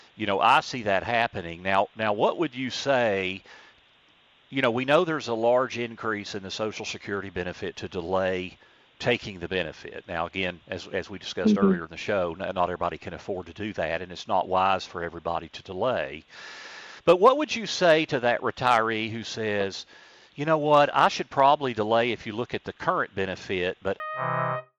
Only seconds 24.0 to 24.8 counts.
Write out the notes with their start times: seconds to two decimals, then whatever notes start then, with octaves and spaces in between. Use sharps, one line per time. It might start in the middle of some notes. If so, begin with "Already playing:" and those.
Already playing: D#5
24.16 C3 E3